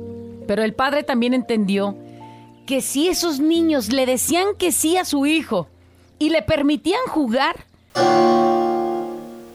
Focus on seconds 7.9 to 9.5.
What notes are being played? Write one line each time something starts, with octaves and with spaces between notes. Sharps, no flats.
D#3 F3 A#3 C#4 F#4 D5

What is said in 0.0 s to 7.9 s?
Pero el padre también entendió que si esos niños le decían que sí a su hijo y le permitían jugar,